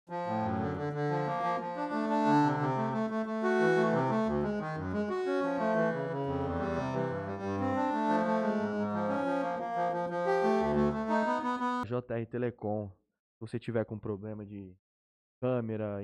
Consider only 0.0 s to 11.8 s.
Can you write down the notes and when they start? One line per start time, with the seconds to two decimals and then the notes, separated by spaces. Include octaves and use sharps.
0.09 F3
0.27 A2
0.43 F#2
0.59 D3
0.77 D3
0.93 D3
1.10 F3
1.27 A#3
1.43 F3
1.60 F3
1.76 D4
1.92 A3
2.09 D4
2.26 D3
2.42 C3
2.60 C3
2.77 A3
2.93 A3
3.10 A3
3.26 A3
3.43 F#4
3.60 E3
3.76 A3
3.93 C3
4.10 A3
4.26 D2
4.43 G#3
4.60 D#3
4.76 F#2
4.93 G#3
5.09 F#4
5.26 C#4
5.43 F3
5.59 A3
5.75 E3
5.93 C#3
6.10 C#3
6.26 F2
6.43 E2
6.59 G3
6.76 C3
6.93 E3
7.10 G2
7.26 G3
7.42 G2
7.60 C4
7.76 D4
7.93 A3
8.09 F3
8.25 A3
8.42 G#3
8.59 G#2
8.75 G#2
8.93 F3
9.09 C#4
9.26 F3
9.42 A#3
9.59 A#3
9.76 F3
9.92 F3
10.10 F3
10.26 G4
10.43 A3
10.60 D2
10.76 A3
10.93 A3
11.09 D#4
11.26 B3
11.43 B3
11.60 B3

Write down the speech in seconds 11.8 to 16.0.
JR Telecom. Se você tiver com problema de câmera,